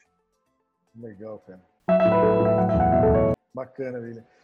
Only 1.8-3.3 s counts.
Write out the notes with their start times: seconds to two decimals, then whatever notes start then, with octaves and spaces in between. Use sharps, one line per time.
1.88 F#3 E5
2.00 E5
2.05 A2
2.12 B4
2.22 A2 A4
2.34 B4
2.39 A2
2.45 E5
2.58 F#3 F#5
2.69 E5
2.74 E2
2.80 F#5
2.92 B2 E5
3.03 A4
3.09 E2
3.14 C#5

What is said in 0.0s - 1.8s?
Legal, cara.